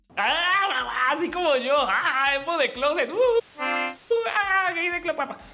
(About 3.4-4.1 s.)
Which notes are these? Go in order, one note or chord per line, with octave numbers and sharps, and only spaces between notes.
C4 D4 F4